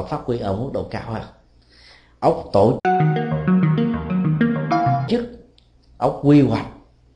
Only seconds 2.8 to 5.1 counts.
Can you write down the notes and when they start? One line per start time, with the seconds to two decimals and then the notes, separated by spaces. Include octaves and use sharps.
2.85 F#3 F#5
3.00 D#3
3.16 A#3
3.31 D#2
3.47 F#3
3.63 D#3
3.78 A#3
3.94 D#2
4.10 F#3
4.25 D#3
4.41 A#3
4.56 D#2
4.71 E3 F5
4.86 C3